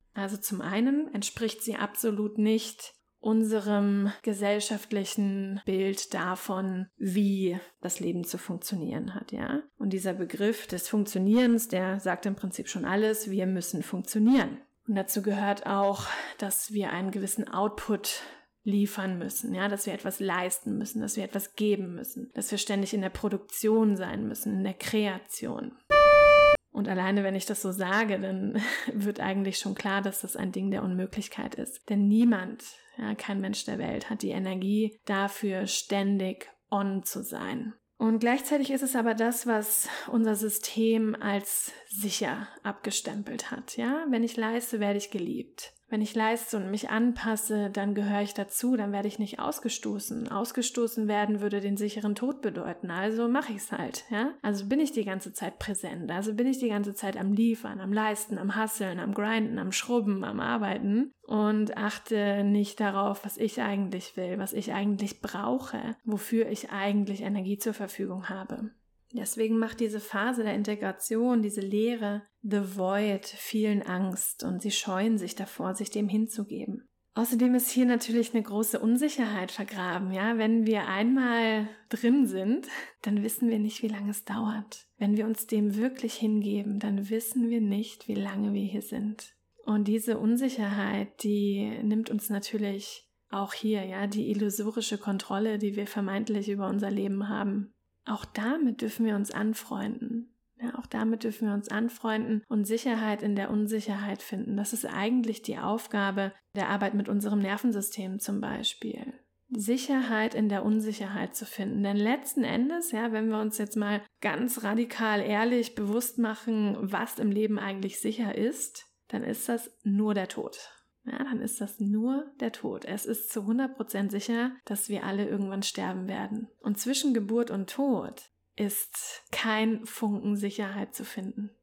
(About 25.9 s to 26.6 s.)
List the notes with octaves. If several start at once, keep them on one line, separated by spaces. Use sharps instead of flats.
D5